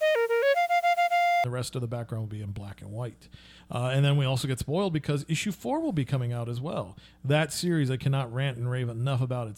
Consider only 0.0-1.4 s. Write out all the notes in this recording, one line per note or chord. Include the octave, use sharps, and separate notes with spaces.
D#5
A#4
A#4
C#5
F5
F5
F5
F5
F5